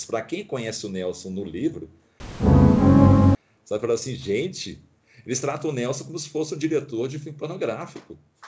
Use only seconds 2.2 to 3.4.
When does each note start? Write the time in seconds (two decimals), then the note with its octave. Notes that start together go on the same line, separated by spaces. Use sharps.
2.41 C2 F2 C#3 A3 B3
2.77 F#1 G2 G#3 C4 C#4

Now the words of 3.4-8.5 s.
sabe falar assim, gente, eles tratam o Nelson como se fosse um diretor de filme pornográfico.